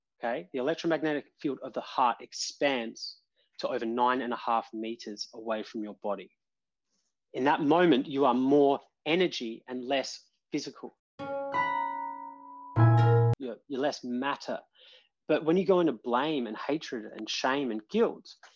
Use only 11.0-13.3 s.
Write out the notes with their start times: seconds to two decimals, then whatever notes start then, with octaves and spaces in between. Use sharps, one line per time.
11.19 C#4
11.52 A#5 B5 F#6
12.76 A#2 E4 G#5
12.97 A#4 A#5